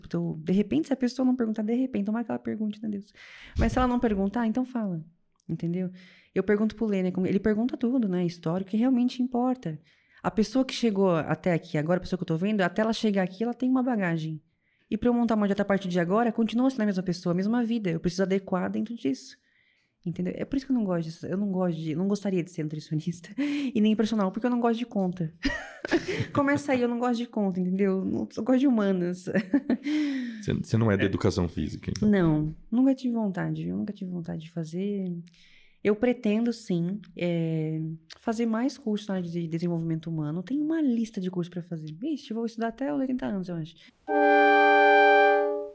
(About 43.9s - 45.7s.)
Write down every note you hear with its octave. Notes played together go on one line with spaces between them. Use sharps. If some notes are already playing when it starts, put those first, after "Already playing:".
D4 G#4 G5